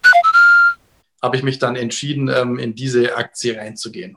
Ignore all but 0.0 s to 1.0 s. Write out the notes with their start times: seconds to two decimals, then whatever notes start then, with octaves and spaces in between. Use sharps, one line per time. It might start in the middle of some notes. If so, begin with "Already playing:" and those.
0.04 F#6
0.14 F5
0.24 E6
0.33 F6